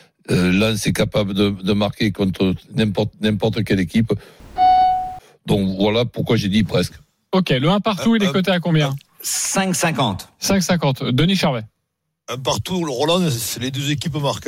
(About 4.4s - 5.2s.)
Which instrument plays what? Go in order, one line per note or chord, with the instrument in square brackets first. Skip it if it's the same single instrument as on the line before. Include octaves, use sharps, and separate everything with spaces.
[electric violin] F#5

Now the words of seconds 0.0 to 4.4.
euh, Lens est capable de, de marquer contre n'importe n'importe quelle équipe.